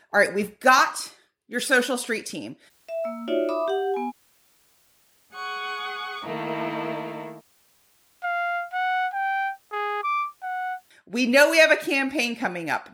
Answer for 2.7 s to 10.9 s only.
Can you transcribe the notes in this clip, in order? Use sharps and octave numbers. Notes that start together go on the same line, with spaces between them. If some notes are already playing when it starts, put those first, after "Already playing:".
E5
A#3 E6
D#4 F4 F#4 C#5 D5 E5
E5 B5 D6 D#6
G4 F#5
B3 G#5
G#4 F#5 C#6 D#6
D#3 A3 A#3 D#4 E4
F5
F#5
G5
G#4
D6
F#5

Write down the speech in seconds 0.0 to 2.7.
all right, we've got your social street team.